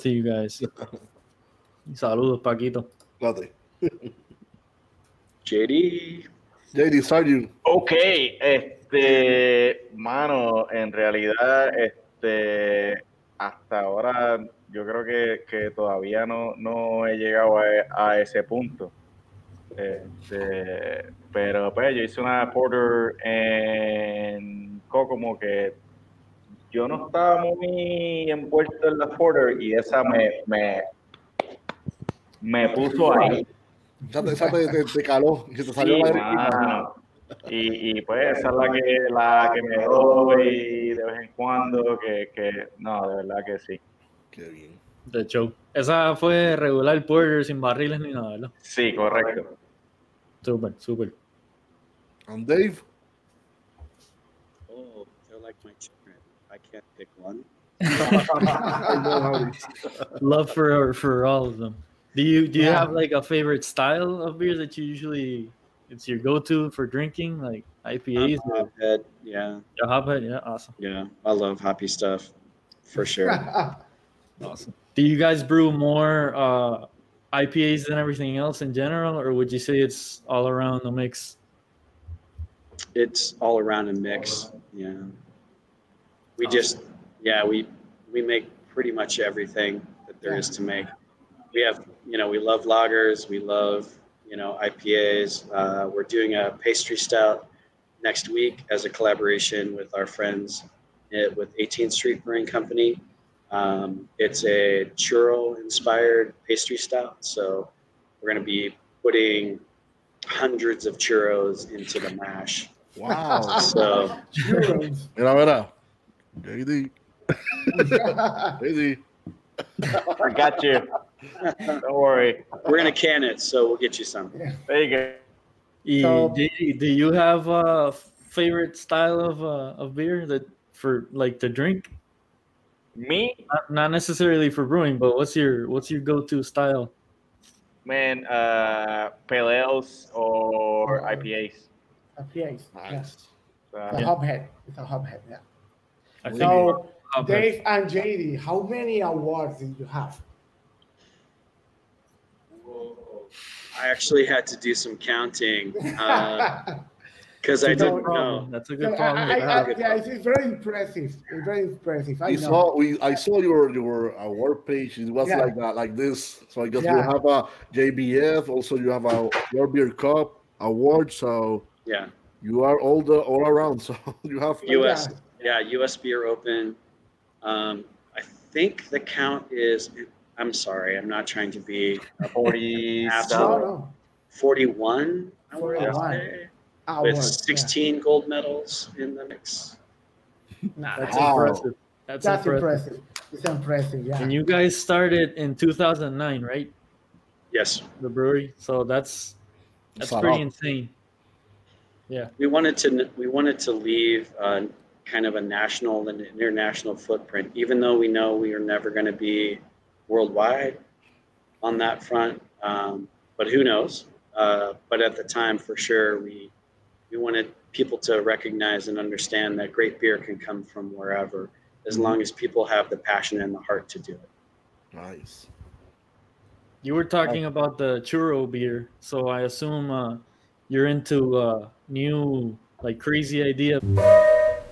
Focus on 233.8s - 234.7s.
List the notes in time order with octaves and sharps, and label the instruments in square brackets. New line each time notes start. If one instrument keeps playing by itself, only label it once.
[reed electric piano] G2
[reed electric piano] B4 D5 [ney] D#5